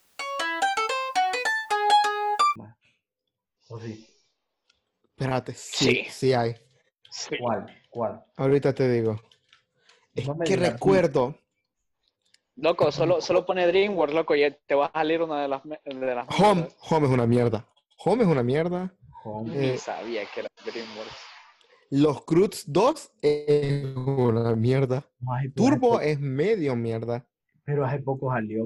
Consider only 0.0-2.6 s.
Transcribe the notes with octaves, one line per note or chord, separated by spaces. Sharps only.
C#5
E4
G5
A4
C5
F#4
B4
A5
G#4
G#5
G#4
D6